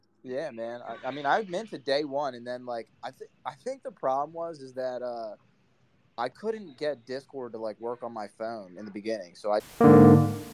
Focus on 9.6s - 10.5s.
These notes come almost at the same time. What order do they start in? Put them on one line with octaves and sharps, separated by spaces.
A#3 D3 G#2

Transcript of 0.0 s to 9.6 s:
Yeah, man. I, I mean, I meant minted day one, and then like I think I think the problem was is that uh, I couldn't get Discord to like work on my phone in the beginning, so I